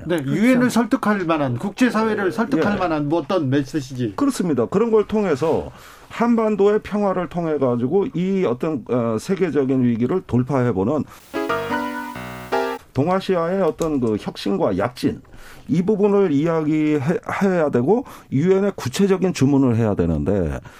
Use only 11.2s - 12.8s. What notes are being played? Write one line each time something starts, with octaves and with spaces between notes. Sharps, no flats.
C#4 E4 G#4
G1 A#4 E5 D6 D#6 F6
B3 D4 A#5 B5 F#6
B1
C4 G4 A#4 E5 G#5 A5